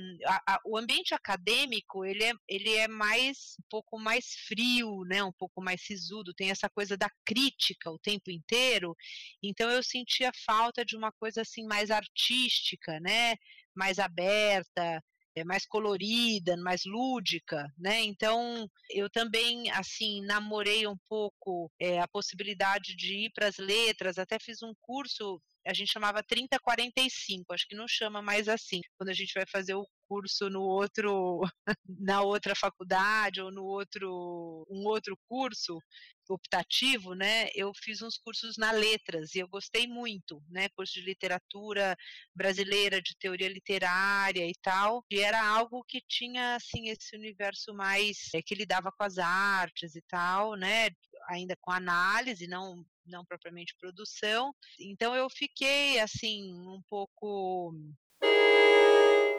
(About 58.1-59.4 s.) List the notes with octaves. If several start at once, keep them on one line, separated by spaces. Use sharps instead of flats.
D#4 E4 G4 G#4 A#4 C#5